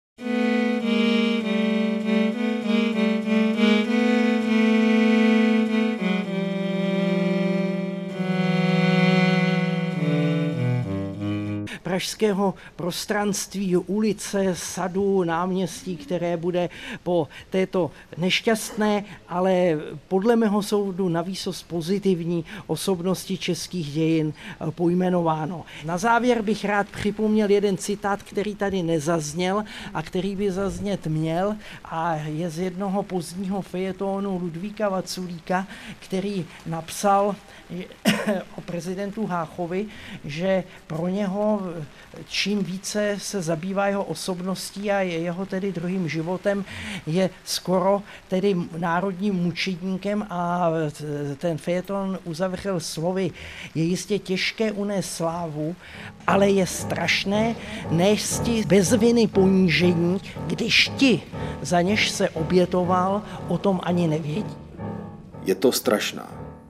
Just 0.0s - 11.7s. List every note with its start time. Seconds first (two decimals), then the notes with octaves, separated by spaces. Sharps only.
0.23 A3 B3
0.84 G#3 A#3
1.45 G3 A3
2.05 G3 A3
2.36 A3 B3
2.66 G#3 A#3
2.97 G3 A3
3.27 G3 A3
3.58 G#3 A#3
3.88 A3 B3
4.49 A3 B3
5.70 A3 B3
6.01 F#3 G#3
6.31 F3 G3
8.14 E3 F#3
9.96 D3 E3
10.57 B2
10.87 G2
11.18 G#2